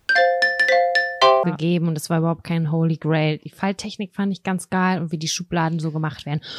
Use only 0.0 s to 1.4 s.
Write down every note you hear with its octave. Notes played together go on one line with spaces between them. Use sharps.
G6
C5 F5 A6
A6
A6
C5 F5 B6
A6
G4 C5 E5 G5 C6